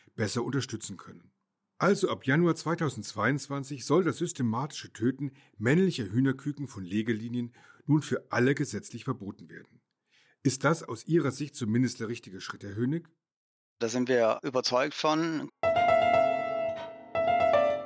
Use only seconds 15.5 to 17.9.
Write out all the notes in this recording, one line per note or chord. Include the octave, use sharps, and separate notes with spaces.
E5
F5
E5
F5
E5
E5
F5
E5
D5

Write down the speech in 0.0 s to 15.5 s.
besser unterstützen können. Also ab Januar 2022 soll das systematische Töten männlicher Hühnerküken von Legelinien nun für alle gesetzlich verboten werden. Ist das aus Ihrer Sicht zumindest der richtige Schritt, Herr Hönig? Da sind wir überzeugt von.